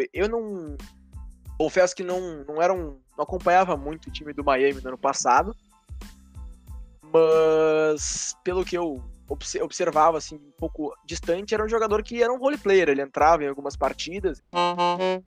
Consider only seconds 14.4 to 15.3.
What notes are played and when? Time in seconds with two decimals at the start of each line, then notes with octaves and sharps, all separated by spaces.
14.55 F3
14.77 F3
14.98 F#3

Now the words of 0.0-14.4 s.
eu não. Confesso que não, não era um, não acompanhava muito o time do Miami no ano passado. Mas, pelo que eu observava, assim, um pouco distante, era um jogador que era um role player. Ele entrava em algumas partidas,